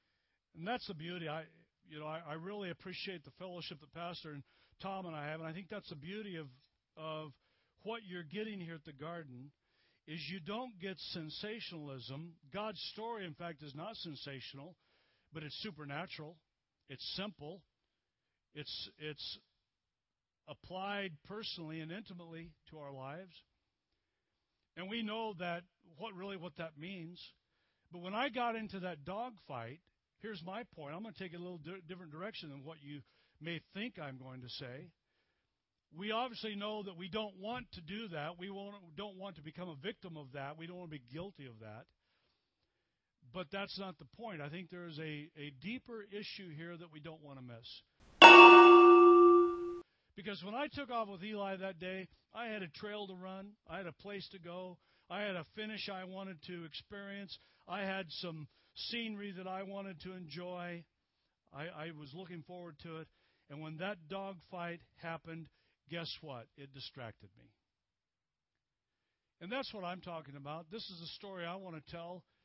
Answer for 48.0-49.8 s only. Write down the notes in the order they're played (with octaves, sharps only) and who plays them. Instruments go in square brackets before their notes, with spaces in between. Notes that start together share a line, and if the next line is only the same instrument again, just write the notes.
[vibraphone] F4 D6 [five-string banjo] F#4 A#5 [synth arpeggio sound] E7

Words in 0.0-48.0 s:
And that's the beauty. I, you know, I, I really appreciate the fellowship that Pastor and Tom and I have, and I think that's the beauty of of what you're getting here at the garden is you don't get sensationalism. God's story, in fact, is not sensational, but it's supernatural. It's simple. It's it's applied personally and intimately to our lives. And we know that what really what that means. But when I got into that dogfight, here's my point. I'm going to take it a little di- different direction than what you may think I'm going to say we obviously know that we don't want to do that. We don't want to become a victim of that. We don't want to be guilty of that. But that's not the point. I think there is a, a deeper issue here that we don't want to miss.